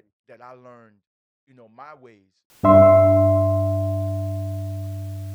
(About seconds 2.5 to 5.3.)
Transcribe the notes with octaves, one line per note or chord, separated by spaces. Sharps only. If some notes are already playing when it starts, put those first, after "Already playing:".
G2 D4 E5 C6